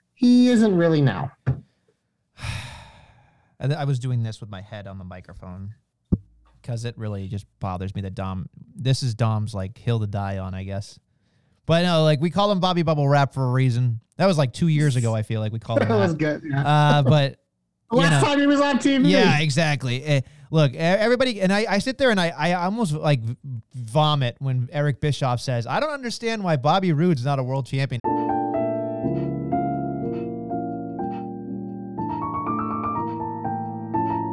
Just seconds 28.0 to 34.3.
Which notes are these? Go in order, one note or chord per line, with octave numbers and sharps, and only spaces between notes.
A#2 A3 D4 F4 A5
G5
A#2 A3 D4 F4 E5
C#2 C#3 F3 A#3 E4
C#2 C#3 F3 A#3 E4 F5
A#2 F3 A#3 C#4 E4
A#2 F3 A#3 C#4 E4 F5
A#2 G3 C#4 G5
A#2 G3 C#4
A2 E3 A3 D4 A5
A#5
C#6
C#6
A2 E3 A3 D4 D6
E6
D6
D6
A2 E3 A#3 A#5
A5
A2 E3 A#3 G5
A2 F3 C#4 E4 A5
A#5